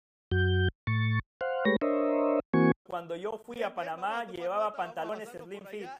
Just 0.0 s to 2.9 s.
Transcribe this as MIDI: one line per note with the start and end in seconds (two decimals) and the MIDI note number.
0.31 0.68 42
0.31 0.68 66
0.31 0.68 91
0.87 1.19 45
0.87 1.19 85
0.87 1.19 93
1.41 1.65 72
1.41 1.65 77
1.41 1.65 78
1.65 1.76 56
1.65 1.76 57
1.65 1.76 67
1.65 1.76 71
1.65 1.76 73
1.65 1.76 94
1.81 2.40 62
1.81 2.40 70
1.81 2.40 72
1.81 2.40 73
1.81 2.40 75
1.81 2.40 76
2.54 2.72 52
2.54 2.72 58
2.54 2.72 60
2.54 2.72 66
2.54 2.72 80
2.54 2.72 85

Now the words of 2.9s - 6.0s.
Cuando yo fui a Panamá, llevaba pantalones Slim Fit.